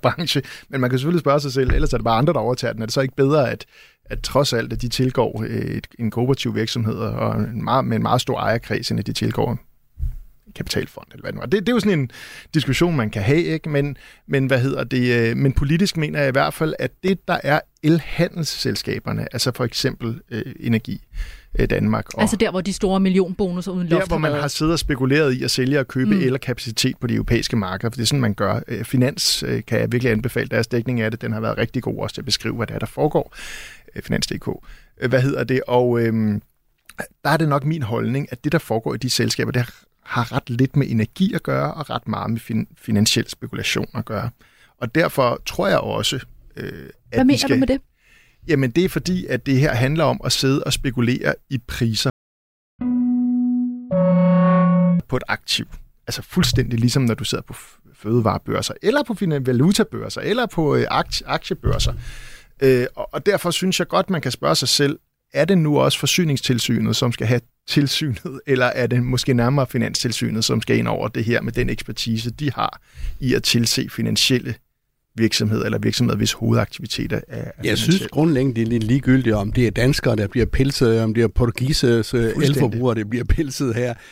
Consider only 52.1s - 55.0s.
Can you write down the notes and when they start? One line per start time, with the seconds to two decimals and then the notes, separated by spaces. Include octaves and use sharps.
52.81 B3
53.92 F3 C#5